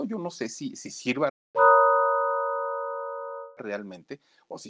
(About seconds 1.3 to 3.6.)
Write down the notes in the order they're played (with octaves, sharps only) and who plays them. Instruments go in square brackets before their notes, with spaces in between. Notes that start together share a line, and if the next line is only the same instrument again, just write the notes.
[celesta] A#4 C#5 A#5 B5 D#6 F#6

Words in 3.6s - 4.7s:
realmente o si